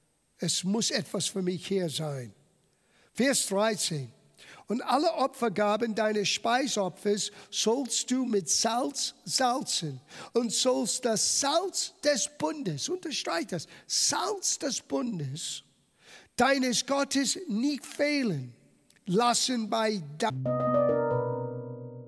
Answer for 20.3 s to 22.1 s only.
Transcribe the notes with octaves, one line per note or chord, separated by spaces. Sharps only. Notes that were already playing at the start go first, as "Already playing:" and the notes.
Already playing: C3
B3 D#5
D#5
B3
D5
D4 A#4
B2 B4
C4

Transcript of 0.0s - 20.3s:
es muss etwas für mich hier sein. Vers 13. Und alle Opfergaben deines Speisopfers sollst du mit Salz salzen und sollst das Salz des Bundes, unterstreicht das, Salz des Bundes deines Gottes nicht fehlen lassen bei